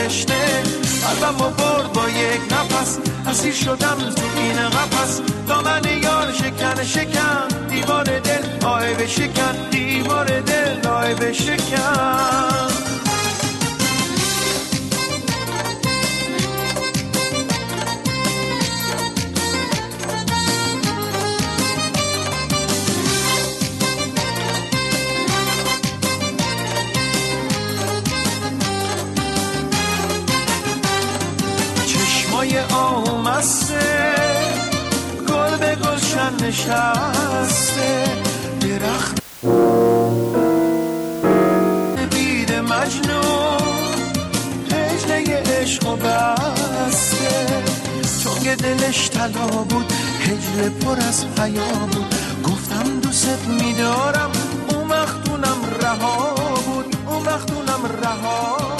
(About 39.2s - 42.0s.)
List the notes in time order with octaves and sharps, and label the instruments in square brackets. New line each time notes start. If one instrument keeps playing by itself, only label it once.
[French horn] A#2 [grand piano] D#3 F#3 A#3 C#4
[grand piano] E3 A#3 E4 B4 E5
D#3 F#3 A#3 E4 G#4